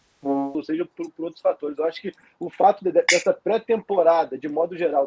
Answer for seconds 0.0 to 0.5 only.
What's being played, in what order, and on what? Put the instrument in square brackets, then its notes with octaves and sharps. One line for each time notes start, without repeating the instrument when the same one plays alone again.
[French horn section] C#3